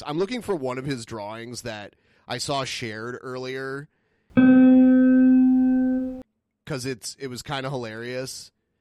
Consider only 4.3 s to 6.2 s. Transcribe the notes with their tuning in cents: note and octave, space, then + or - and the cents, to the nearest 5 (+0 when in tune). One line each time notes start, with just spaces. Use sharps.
C4 -30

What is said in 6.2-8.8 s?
because it's it was kind of hilarious.